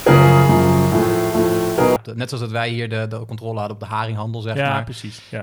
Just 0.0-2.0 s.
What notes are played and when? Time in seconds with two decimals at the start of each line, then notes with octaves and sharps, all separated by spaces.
0.06 F#2 C#3 F3 G#4 A#4
0.49 F#2 C#3 F3
0.92 A2 F3 A3
1.34 A2 F3 A3
1.78 B2 F#3 B3 D#4 G#4 A#4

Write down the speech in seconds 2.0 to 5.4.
op de. Net zoals dat wij hier de, de controle hadden op de haringhandel, zeg ja, maar. precies. Ja.